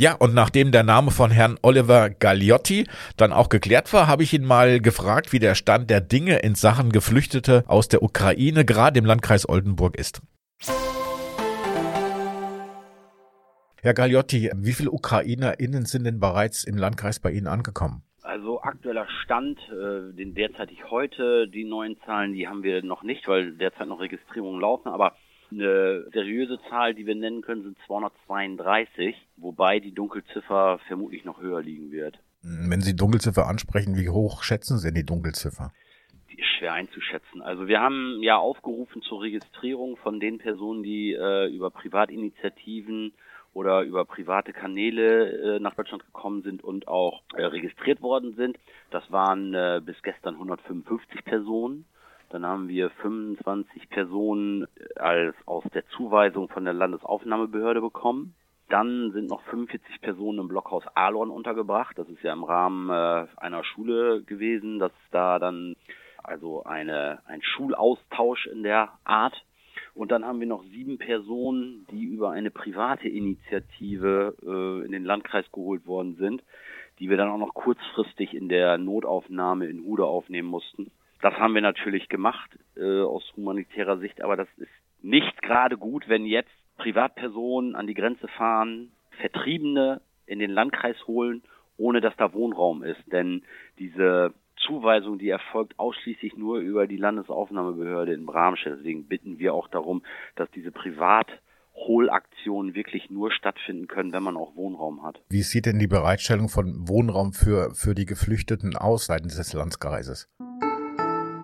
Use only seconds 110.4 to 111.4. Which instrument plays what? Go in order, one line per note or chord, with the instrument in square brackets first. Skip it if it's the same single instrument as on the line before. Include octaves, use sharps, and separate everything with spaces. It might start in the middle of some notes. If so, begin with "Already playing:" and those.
Already playing: [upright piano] B3
[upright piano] D4 [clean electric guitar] A4
[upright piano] E3 [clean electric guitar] A4